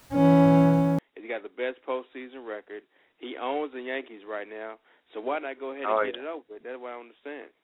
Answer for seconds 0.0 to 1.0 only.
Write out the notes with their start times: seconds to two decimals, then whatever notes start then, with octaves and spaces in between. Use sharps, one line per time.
0.13 E3 C#4